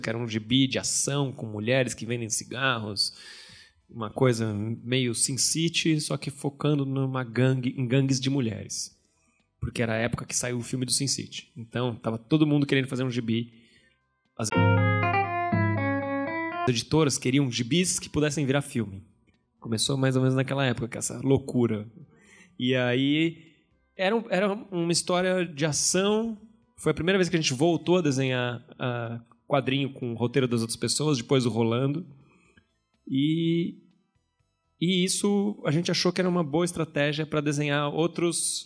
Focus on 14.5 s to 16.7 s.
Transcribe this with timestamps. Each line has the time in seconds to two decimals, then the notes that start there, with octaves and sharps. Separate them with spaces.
14.52 G#2 F3 C4 F4 A#4 C5
14.77 G#4
15.03 F4
15.13 G4
15.24 F4
15.52 G#2 F3 G#3 E4
15.77 C#4
16.02 C#4
16.27 E4
16.52 F4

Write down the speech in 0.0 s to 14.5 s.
que era um gibi de ação com mulheres que vendem cigarros. Uma coisa meio Sin City, só que focando numa gangue, em gangues de mulheres. Porque era a época que saiu o filme do Sin City. Então, tava todo mundo querendo fazer um gibi. As